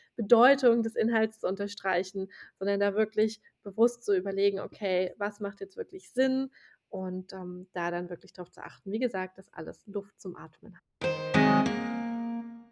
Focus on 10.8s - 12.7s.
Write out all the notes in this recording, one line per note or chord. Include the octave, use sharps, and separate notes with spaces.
D#3 C5
C3 D#3 F#3 G#3 D#5 G#5
A#3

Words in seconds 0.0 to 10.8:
Bedeutung des Inhalts zu unterstreichen, sondern da wirklich bewusst zu überlegen: „Okay, was macht jetzt wirklich Sinn?“ Und, ähm, da dann wirklich drauf zu achten, wie gesagt, dass alles Luft zum Atmen